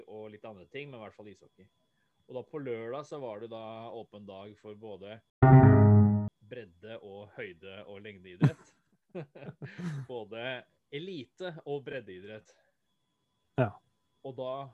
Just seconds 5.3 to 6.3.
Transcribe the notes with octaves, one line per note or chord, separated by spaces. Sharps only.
C3
C3
G#2